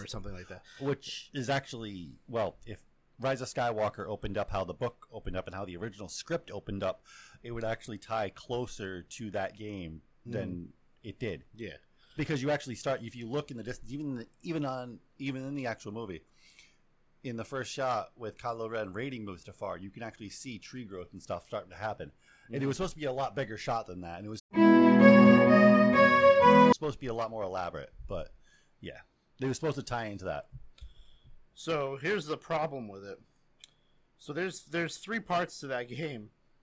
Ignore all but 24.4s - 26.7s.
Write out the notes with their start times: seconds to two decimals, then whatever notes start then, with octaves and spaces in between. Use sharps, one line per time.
24.54 B2 G#3 B3 E4
25.01 C#5
25.48 D#5
25.94 C#5
26.40 E3 G#3 B3 B4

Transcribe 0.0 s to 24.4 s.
or something like that. which is actually well, if Rise of Skywalker opened up how the book opened up and how the original script opened up, it would actually tie closer to that game than it did Yeah, because you actually start if you look in the distance, even the, even on even in the actual movie. In the first shot with Kylo Ren raiding Mustafar, you can actually see tree growth and stuff starting to happen. And it was supposed to be a lot bigger shot than that, and it was